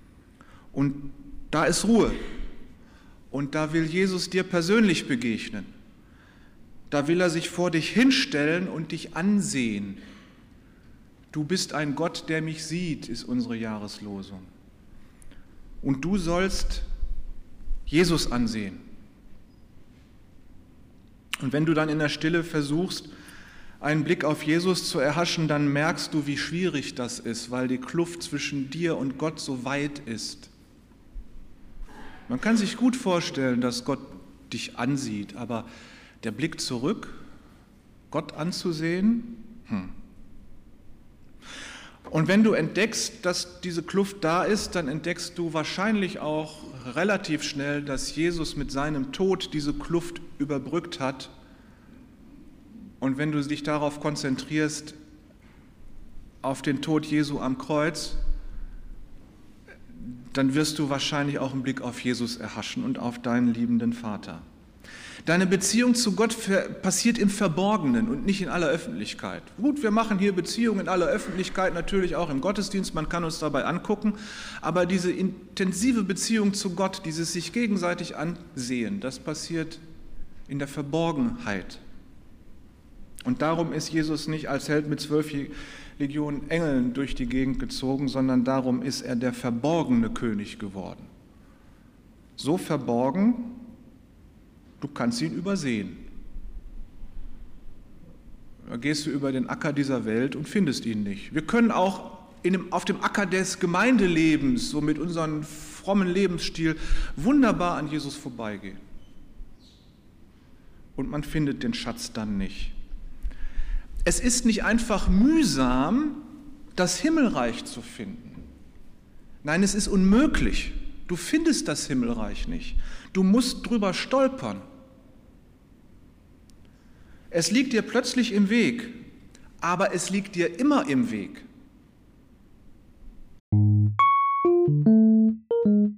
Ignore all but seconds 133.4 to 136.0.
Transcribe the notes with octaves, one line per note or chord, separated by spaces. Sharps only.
G#2
C#6
F4
D3
A3
A#4
G#3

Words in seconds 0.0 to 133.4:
Und da ist Ruhe. Und da will Jesus dir persönlich begegnen. Da will er sich vor dich hinstellen und dich ansehen. Du bist ein Gott, der mich sieht, ist unsere Jahreslosung. Und du sollst Jesus ansehen. Und wenn du dann in der Stille versuchst, einen Blick auf Jesus zu erhaschen, dann merkst du, wie schwierig das ist, weil die Kluft zwischen dir und Gott so weit ist. Man kann sich gut vorstellen, dass Gott dich ansieht, aber der Blick zurück, Gott anzusehen, hm. Und wenn du entdeckst, dass diese Kluft da ist, dann entdeckst du wahrscheinlich auch relativ schnell, dass Jesus mit seinem Tod diese Kluft überbrückt hat. Und wenn du dich darauf konzentrierst, auf den Tod Jesu am Kreuz, dann wirst du wahrscheinlich auch einen Blick auf Jesus erhaschen und auf deinen liebenden Vater. Deine Beziehung zu Gott passiert im Verborgenen und nicht in aller Öffentlichkeit. Gut, wir machen hier Beziehungen in aller Öffentlichkeit, natürlich auch im Gottesdienst, man kann uns dabei angucken, aber diese intensive Beziehung zu Gott, dieses sich gegenseitig ansehen, das passiert in der Verborgenheit. Und darum ist Jesus nicht als Held mit zwölf Legionen Engeln durch die Gegend gezogen, sondern darum ist er der verborgene König geworden. So verborgen, Du kannst ihn übersehen. Da gehst du über den Acker dieser Welt und findest ihn nicht. Wir können auch dem, auf dem Acker des Gemeindelebens, so mit unserem frommen Lebensstil, wunderbar an Jesus vorbeigehen. Und man findet den Schatz dann nicht. Es ist nicht einfach mühsam, das Himmelreich zu finden. Nein, es ist unmöglich. Du findest das Himmelreich nicht. Du musst drüber stolpern. Es liegt dir plötzlich im Weg, aber es liegt dir immer im Weg.